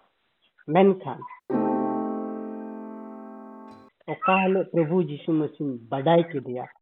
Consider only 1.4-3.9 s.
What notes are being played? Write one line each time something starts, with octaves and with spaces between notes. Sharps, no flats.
A3 C4 D#4 G4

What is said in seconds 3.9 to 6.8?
ओका हले प्रभु यीशु मसीह बढ़ाई के दिया